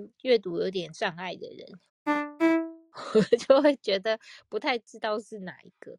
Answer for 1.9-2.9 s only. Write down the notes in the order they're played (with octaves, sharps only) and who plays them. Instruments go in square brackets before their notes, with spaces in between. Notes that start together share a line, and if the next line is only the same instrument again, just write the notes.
[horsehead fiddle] D4
E4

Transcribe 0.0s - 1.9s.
阅读有点障碍的人，